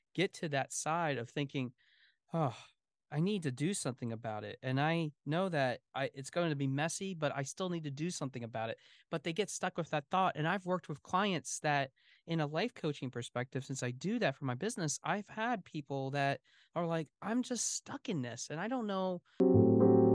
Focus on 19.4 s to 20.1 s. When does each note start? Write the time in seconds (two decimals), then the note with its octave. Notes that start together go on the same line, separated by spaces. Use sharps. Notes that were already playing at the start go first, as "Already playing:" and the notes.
Already playing: F#3 C4 G4
19.54 A2
19.80 F#3 C4 G4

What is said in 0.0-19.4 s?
get to that side of thinking, oh, I need to do something about it. And I know that I it's going to be messy, but I still need to do something about it. But they get stuck with that thought. And I've worked with clients that in a life coaching perspective, since I do that for my business, I've had people that are like, I'm just stuck in this and I don't know